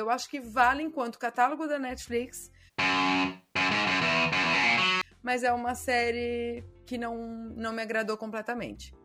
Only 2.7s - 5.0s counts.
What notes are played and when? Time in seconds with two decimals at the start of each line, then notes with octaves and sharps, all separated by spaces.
2.79 F#2
3.56 F#2
3.72 G#2
3.87 F#2
4.02 E2
4.33 F#2
4.43 E2
4.53 F#2
4.63 A#2
4.78 F#3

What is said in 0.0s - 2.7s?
Eu acho que vale enquanto catálogo da Netflix,